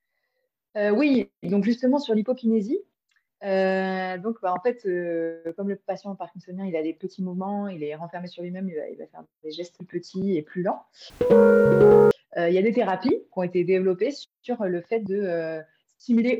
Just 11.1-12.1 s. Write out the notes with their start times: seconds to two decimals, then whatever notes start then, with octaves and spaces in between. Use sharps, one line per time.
11.21 B4
11.30 G#3 A#4 C#5
11.65 C#3
11.72 F#4
11.81 G#4
11.91 A#4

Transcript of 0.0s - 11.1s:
euh, Oui, donc justement sur l'hypokinésie, euh, donc, bah, en fait, euh, comme le patient parkinsonien, il a des petits mouvements, il est renfermé sur lui-même, il, va, faire des gestes plus petits et plus lents.